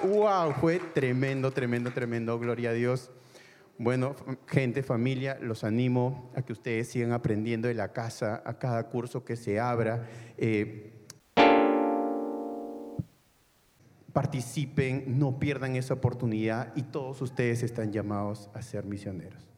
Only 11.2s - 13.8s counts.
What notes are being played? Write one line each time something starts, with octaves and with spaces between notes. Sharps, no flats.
A#3 C#4 D4 F4 G4 A4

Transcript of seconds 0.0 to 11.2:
¡Wow! Fue tremendo, tremendo, tremendo, gloria a Dios. Bueno, gente, familia, los animo a que ustedes sigan aprendiendo de la casa, a cada curso que se abra. eh,